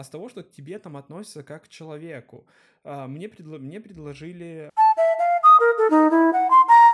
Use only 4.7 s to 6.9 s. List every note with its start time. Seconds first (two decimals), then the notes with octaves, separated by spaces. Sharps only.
4.77 A5
4.97 E5
5.19 F5
5.43 D#6
5.60 A#4
5.78 A4
5.90 D#4
6.11 E4
6.33 F#5
6.51 C6
6.68 A#5